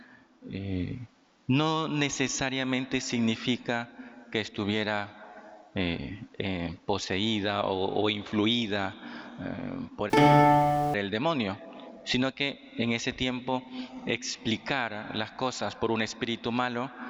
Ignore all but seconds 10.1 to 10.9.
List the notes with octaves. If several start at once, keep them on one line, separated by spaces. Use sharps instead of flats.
D3 A4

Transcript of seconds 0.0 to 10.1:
Eh, no necesariamente significa que estuviera eh, eh, poseída o, influida por